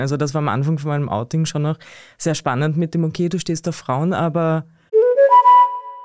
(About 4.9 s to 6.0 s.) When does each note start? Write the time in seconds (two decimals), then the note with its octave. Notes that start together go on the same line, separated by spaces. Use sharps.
4.93 A4
5.02 B4
5.16 C#5
5.30 B5
5.44 B5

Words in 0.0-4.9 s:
Also das war am Anfang von meinem Outing schon noch sehr spannend mit dem, okay, du stehst auf Frauen, aber